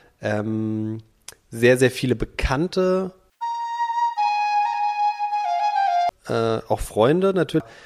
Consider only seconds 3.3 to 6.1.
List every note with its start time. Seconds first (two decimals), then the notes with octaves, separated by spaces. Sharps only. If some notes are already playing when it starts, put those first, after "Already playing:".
3.41 A#5
4.17 G#5
4.65 A#5
4.74 G#5
5.31 G#5
5.45 F5
5.60 G#5
5.74 G5
5.88 F5